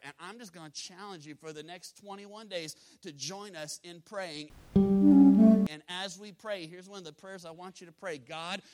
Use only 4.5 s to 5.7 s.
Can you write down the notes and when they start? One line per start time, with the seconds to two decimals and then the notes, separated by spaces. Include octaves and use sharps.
4.76 G3
5.02 D4
5.12 C#4
5.36 A3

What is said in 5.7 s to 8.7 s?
And as we pray, here's one of the prayers I want you to pray God,